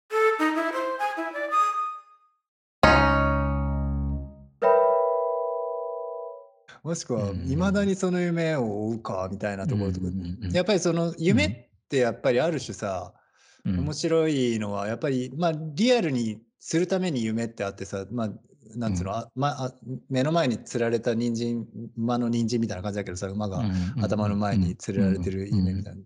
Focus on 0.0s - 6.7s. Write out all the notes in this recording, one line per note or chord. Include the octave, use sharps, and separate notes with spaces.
A4
D#4
E4
C5
G#5
E4
D5
D#6
C#2 C#4 D#4
A#4 B4 C#5 E5 G5 B5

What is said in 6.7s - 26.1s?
もしくは、いまだにその夢を追うかみたいなところとか、やっぱりその夢ってやっぱりある種さ、面白いのは、やっぱり、まあ、リアルにするために夢ってあってさ、まあ、なんつうの、あまあ、目の前に釣られた人参、馬の人参みたいな感じだけどさ、馬が頭の前に釣られてる夢みたいな。